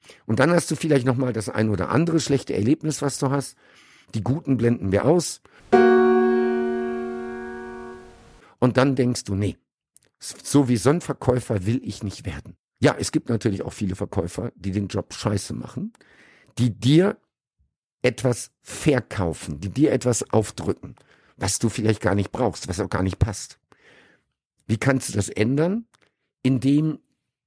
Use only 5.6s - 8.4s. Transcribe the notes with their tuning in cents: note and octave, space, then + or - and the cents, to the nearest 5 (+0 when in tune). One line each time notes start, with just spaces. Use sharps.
A#3 +0 F#4 +0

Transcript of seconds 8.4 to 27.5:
Und dann denkst du, nee, so wie so ein Verkäufer will ich nicht werden. Ja, es gibt natürlich auch viele Verkäufer, die den Job scheiße machen, die dir etwas verkaufen, die dir etwas aufdrücken, was du vielleicht gar nicht brauchst, was auch gar nicht passt. Wie kannst du das ändern? Indem